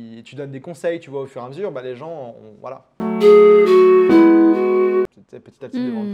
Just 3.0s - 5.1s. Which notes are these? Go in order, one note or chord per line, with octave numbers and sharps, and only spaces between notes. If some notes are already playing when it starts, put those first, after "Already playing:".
Already playing: F#3 A3
G#4
F#4
G#3 B3 E4
F#4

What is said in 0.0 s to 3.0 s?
tu donnes des conseils, tu vois, au fur et à mesure, bah, les gens, voilà,